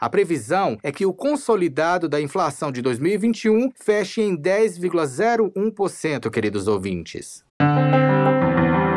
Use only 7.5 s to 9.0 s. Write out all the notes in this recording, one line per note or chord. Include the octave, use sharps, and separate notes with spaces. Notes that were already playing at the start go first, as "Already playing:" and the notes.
D3
C4
C4
G3
C4
E2
E2
G3